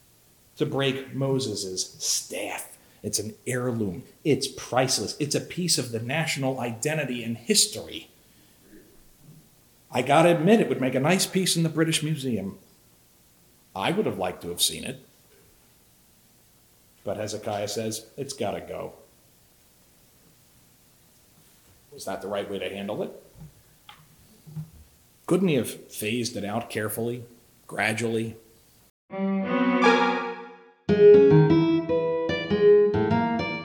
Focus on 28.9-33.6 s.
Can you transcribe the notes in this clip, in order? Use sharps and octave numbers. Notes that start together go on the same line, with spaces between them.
G3
F#3 B3 C4
A#4 G#5 D6
G#3
C#4
D#3
E4
B4
D5
G#3
A2
A#3
D5